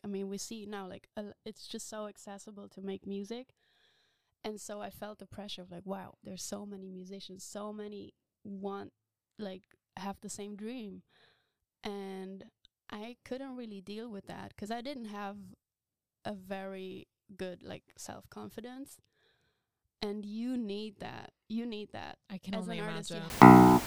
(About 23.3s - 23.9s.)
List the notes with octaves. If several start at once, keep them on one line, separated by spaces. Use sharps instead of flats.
B1